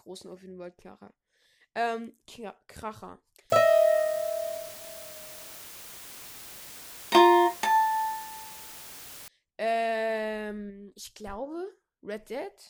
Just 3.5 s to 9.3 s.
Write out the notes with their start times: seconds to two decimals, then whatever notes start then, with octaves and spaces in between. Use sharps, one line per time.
3.52 D#5 E5
7.12 F4 A#5
7.63 A5